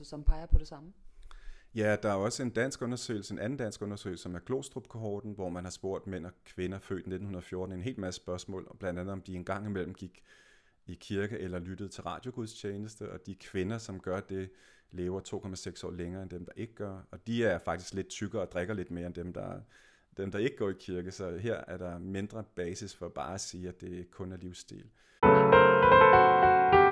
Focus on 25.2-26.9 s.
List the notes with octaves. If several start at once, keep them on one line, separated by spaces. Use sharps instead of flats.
C#3 F#3 A3 A4 B4
A#4 C5
B4
C5
A4 B4
F#4
F#4
G4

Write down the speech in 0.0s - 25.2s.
som peger på det samme? Ja, der er også en dansk undersøgelse, en anden dansk undersøgelse, som er Glostrup-kohorten, hvor man har spurgt mænd og kvinder født i 1914 en hel masse spørgsmål, og blandt andet om de engang imellem gik i kirke eller lyttede til radiogudstjeneste, og de kvinder, som gør det, lever 2,6 år længere end dem, der ikke gør, og de er faktisk lidt tykkere og drikker lidt mere end dem, der, dem, der ikke går i kirke, så her er der mindre basis for bare at sige, at det kun er livsstil.